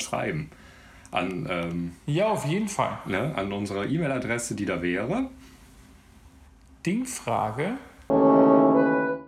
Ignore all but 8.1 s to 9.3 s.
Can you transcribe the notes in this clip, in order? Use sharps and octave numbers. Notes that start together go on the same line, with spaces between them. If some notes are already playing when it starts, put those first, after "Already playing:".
Already playing: D#2 C#3 E3 A3 C#4
D#4
B4